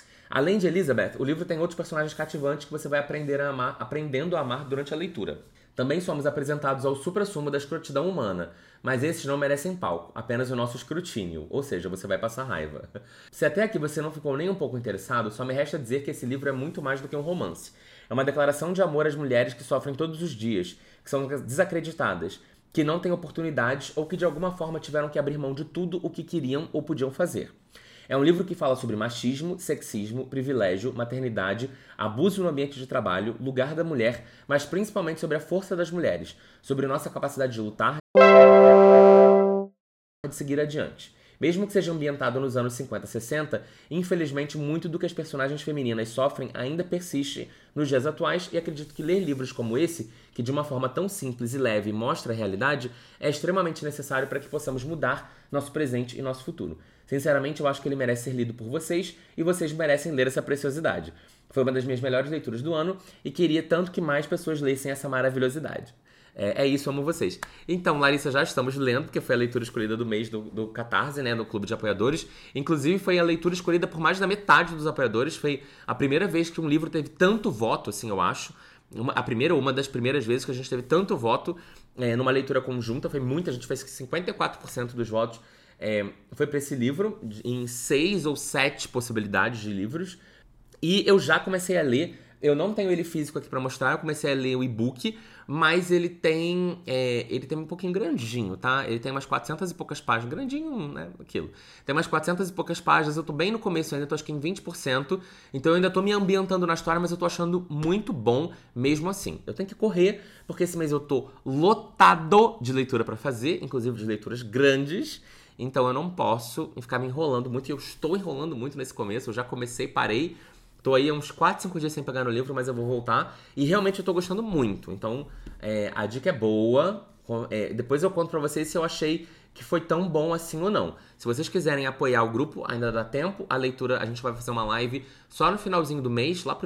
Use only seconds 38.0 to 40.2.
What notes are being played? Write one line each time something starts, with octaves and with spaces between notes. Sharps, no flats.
G3 C5 E5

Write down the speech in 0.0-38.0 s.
Além de Elizabeth, o livro tem outros personagens cativantes que você vai aprender a amar, aprendendo a amar durante a leitura. Também somos apresentados ao supra-sumo da escrotidão humana, mas esses não merecem palco, apenas o nosso escrutínio, ou seja, você vai passar raiva. Se até aqui você não ficou nem um pouco interessado, só me resta dizer que esse livro é muito mais do que um romance. É uma declaração de amor às mulheres que sofrem todos os dias, que são desacreditadas, que não têm oportunidades ou que de alguma forma tiveram que abrir mão de tudo o que queriam ou podiam fazer. É um livro que fala sobre machismo, sexismo, privilégio, maternidade, abuso no ambiente de trabalho, lugar da mulher, mas principalmente sobre a força das mulheres, sobre nossa capacidade de lutar